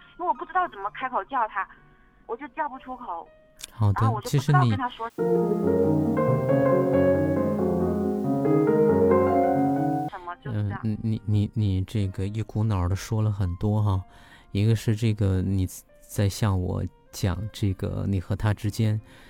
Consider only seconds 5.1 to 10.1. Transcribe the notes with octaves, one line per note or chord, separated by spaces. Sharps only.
F3 A#4
G#4
G#3
G#4
F#2 A#4
D#3
A#3
C5
C3
C#3 C#5
C5
F#3 C#5
F#2 C#5
D#3 C#5
G#3 C5
F2 F#4
G#3 F#4
C4
C#3
D#3 G#4
G#3 A#4
F#2 A#4
F#3 C5
F5
C#4
F#5
C#3
D#3 F#5